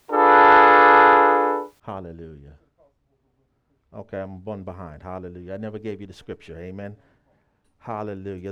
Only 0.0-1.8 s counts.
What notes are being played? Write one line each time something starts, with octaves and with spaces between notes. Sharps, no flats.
D4 F4 G#4 A4 B4